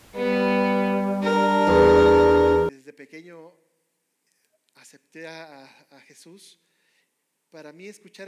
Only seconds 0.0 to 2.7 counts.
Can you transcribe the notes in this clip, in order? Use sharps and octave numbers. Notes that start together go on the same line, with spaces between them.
G3 B3
D4 A#4
E2